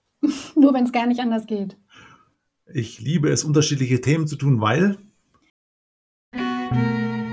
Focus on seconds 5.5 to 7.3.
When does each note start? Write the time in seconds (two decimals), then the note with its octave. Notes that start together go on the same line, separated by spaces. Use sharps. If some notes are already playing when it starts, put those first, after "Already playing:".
6.33 B3 F#4
6.71 B2 A3 A#4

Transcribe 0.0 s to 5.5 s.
Nur wenn es gar nicht anders geht. Ich liebe es, unterschiedliche Themen zu tun, weil?